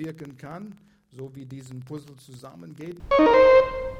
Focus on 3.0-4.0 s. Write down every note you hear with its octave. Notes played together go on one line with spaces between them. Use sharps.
C#5
D#4
A#4
C5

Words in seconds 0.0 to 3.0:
wirken kann, so wie diesen Puzzle zusammengeht